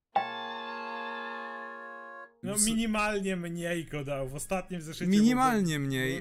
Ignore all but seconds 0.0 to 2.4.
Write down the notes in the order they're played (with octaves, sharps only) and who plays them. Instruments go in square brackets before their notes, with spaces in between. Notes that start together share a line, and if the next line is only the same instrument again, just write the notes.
[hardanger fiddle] A#3 G#4 [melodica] F4 C#5 [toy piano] G5 [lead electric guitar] A5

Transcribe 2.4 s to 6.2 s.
No minimalnie mniej go dał w ostatnim zeszycie. Minimalnie mniej.